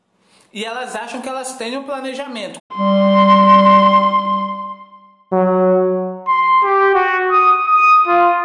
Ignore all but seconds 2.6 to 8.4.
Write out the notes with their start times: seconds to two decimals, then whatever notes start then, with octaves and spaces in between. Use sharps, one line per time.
2.77 G3 C6
5.32 F#3
6.27 C6
6.63 G4
6.94 F#4
7.31 D#6
7.67 D#6
8.08 F4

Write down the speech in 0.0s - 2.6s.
e elas acham que elas têm um planejamento.